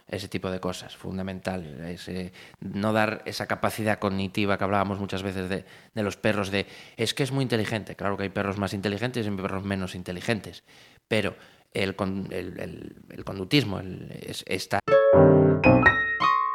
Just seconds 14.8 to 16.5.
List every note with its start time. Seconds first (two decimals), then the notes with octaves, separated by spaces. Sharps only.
14.88 A4 C#5
15.13 G2 C3 D#3
15.64 B1 C4 D#7
15.82 E6 A#6
16.20 C6 C#6 D#6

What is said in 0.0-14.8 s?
ese tipo de cosas, fundamental. Es, eh, no dar esa capacidad cognitiva que hablábamos muchas veces de, de, los perros, de es que es muy inteligente. Claro que hay perros más inteligentes y hay perros menos inteligentes, pero el, el, el, conductismo es, está